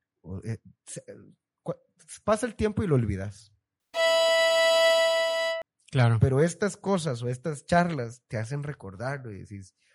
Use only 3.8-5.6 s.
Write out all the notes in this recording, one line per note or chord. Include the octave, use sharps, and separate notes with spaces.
E5 B5